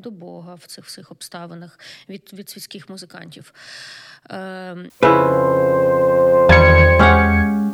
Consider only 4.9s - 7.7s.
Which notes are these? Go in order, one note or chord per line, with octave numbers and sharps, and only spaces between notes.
F2 C#3 E4 B4 C5
E2 D#3 G3 F5 A5 G#6 C#7
G#3 C#4 G4 F5 F#5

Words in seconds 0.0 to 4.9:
до Бога в цих всіх обставинах від від світських музикантів. Е,